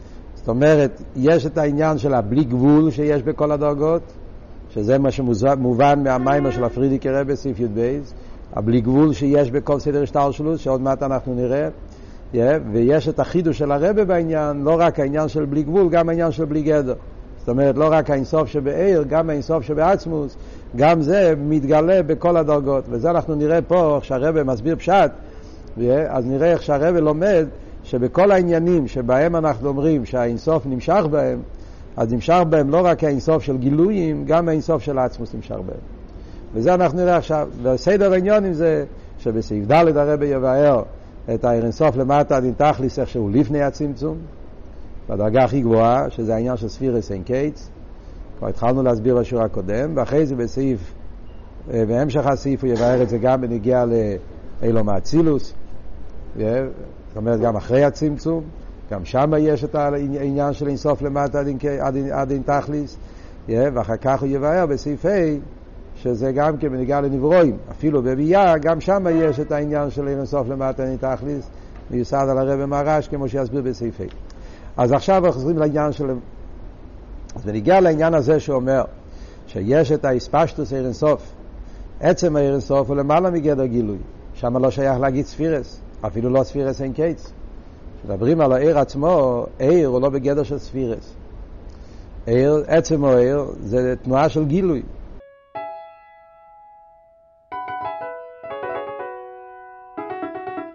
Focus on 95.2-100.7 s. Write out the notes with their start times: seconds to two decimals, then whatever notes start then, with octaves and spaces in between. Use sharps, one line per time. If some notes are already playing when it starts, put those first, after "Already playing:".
Already playing: C#5
95.55 E5 G#5
97.52 F#5 B5
97.68 F#5 B5
97.81 B5
97.85 E5 G#5
98.01 B4 E5
98.43 E5
98.50 G#4 C#5
98.63 F#4 B4
98.69 E5
98.75 G#4 C#5
98.87 G#4 C#5
98.99 F#4 B4
99.97 E4 G#4
100.10 F#4
100.22 E4
100.35 F#4
100.47 F#4
100.57 E4